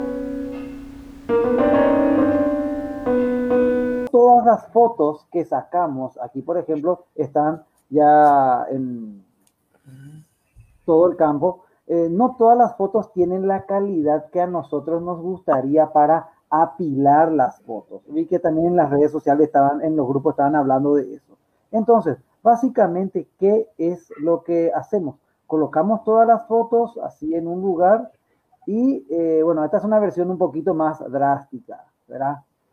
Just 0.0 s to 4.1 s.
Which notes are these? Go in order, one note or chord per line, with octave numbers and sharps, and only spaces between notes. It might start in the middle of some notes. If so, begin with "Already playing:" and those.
Already playing: B3 C#4
A#3
B3
C4 D4
C#4 D#4
C4 D4
B3
B3